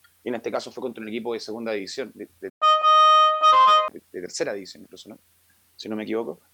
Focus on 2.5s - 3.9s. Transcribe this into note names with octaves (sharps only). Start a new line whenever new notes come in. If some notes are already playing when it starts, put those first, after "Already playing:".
D#5
D#5
D#5
C5
D#5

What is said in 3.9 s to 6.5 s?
tercera división incluso, ¿no? si no me equivoco.